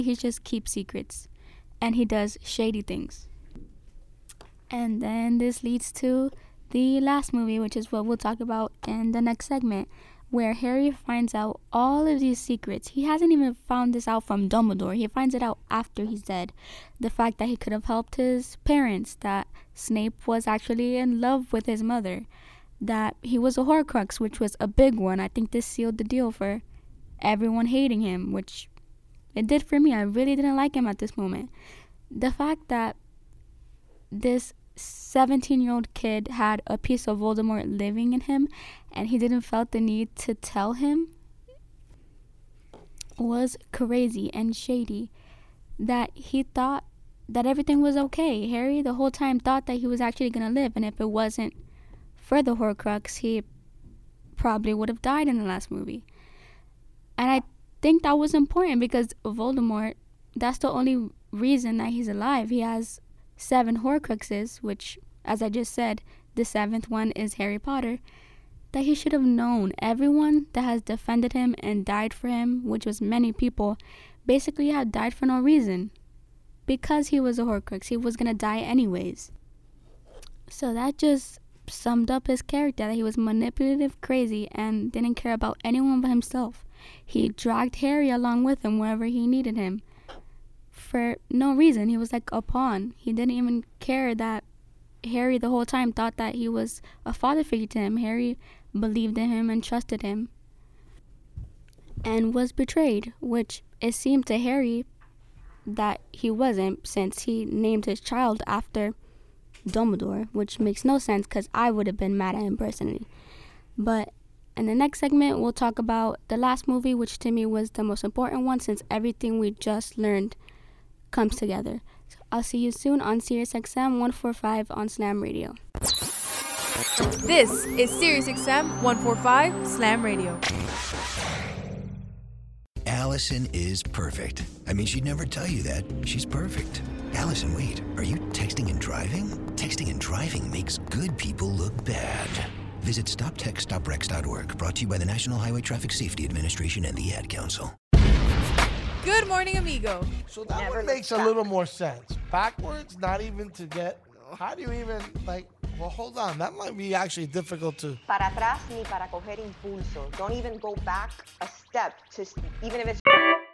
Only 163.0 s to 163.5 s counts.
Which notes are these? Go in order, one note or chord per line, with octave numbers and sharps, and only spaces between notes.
E4 G4 C#5 D5